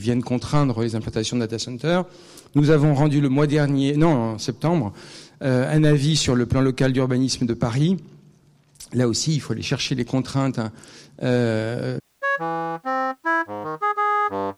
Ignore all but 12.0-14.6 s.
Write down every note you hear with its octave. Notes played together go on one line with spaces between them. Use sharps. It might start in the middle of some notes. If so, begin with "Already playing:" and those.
C#5
E3
C4
E4
G#2
D#3
G#4
G#4
G2